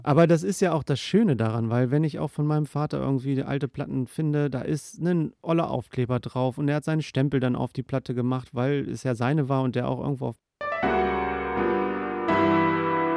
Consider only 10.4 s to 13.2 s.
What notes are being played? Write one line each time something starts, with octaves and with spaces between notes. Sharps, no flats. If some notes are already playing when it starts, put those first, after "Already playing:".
D5
E5
C#2 C#3 G3 A#3 F#4 F#5
A#2 G3 B3 D4
G2 E3 G3 B3 E4 E5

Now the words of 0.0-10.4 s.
Aber das ist ja auch das Schöne daran, weil wenn ich auch von meinem Vater irgendwie alte Platten finde, da ist ein oller Aufkleber drauf und er hat seinen Stempel dann auf die Platte gemacht, weil es ja seine war und der auch irgendwo auf